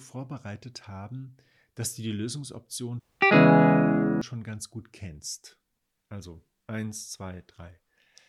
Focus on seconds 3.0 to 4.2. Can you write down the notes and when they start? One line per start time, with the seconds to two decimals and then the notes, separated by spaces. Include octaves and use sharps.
3.22 G4
3.31 E2 C#3 E3 G#3 G#4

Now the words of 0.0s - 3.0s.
vorbereitet haben, dass du die Lösungsoption